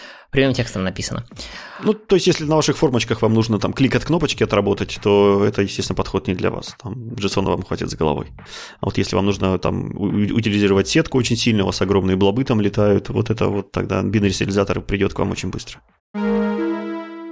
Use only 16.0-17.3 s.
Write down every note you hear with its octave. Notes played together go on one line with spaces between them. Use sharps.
G#3 A#4
E4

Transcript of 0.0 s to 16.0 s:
прямым текстом написано. Ну, то есть, если на ваших формочках вам нужно там кликать кнопочки отработать, то это, естественно, подход не для вас. Там JSON вам хватит с головой. А вот если вам нужно там утилизировать сетку очень сильно, у вас огромные блобы там летают, вот это вот тогда бинарь-сериализатор придет к вам очень быстро.